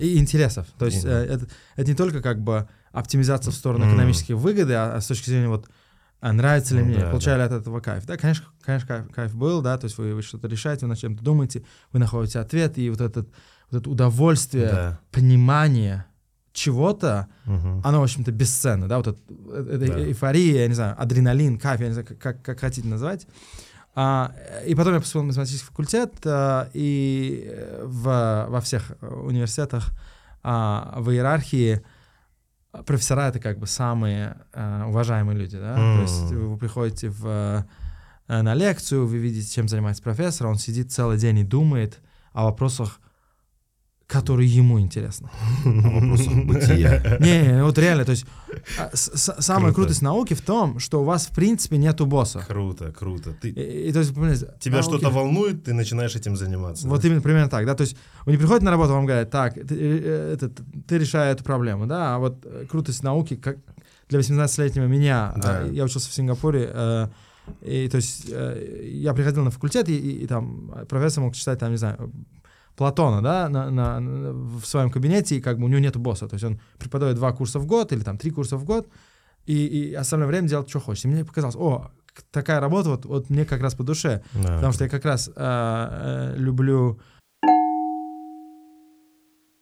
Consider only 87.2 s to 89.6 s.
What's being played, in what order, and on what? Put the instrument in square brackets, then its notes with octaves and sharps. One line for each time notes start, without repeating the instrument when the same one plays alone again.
[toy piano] D#4 F#5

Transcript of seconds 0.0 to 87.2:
и интересов. То есть Мгм. э, это, это не только как бы оптимизация в сторону Мгм. экономической выгоды, а, а с точки зрения вот а нравится ли Ну мне, да, получаю ли от этого кайф. Да, конечно, конечно, кайф, кайф был, да, то есть вы, вы что-то решаете, вы над чем-то думаете, вы находите ответ, и вот, этот, вот это удовольствие, Да. понимание чего-то, Мгм. оно, в общем-то, бесценно, да, вот это Да. эйфория, я не знаю, адреналин, кайф, я не знаю, как, как, хотите назвать. А, и потом я поступил на математический факультет, а, и э, в, во всех э, университетах а, в иерархии профессора— это как бы самые а, уважаемые люди, да, то есть вы приходите в, на лекцию, вы видите, чем занимается профессор, он сидит целый день и думает о вопросах, которые ему интересны. Вопросах бытия. Не, вот реально, то есть а, самая Круто. крутость науки в том, что у вас в принципе нету босса. Круто, круто. Ты, И, то есть, тебя что-то волнует, ты начинаешь этим заниматься. Вот именно примерно так, да, то есть вы не приходите на работу, вам говорят, так, ты, э, это, ты решаешь эту проблему, да, а вот э, крутость науки, как для 18-летнего меня, Да. а, я учился в Сингапуре, э, и то есть э, я приходил на факультет, и, и- и там профессор мог читать, там, не знаю, Платона, да, на, на- на- в своем кабинете, и как бы у него нету босса, то есть он преподает два курса в год или там три курса в год, и, и остальное время делать, что хочет. И мне показалось, о, такая работа, вот, вот мне как раз по душе. Да. Потому что я как раз э, э, люблю...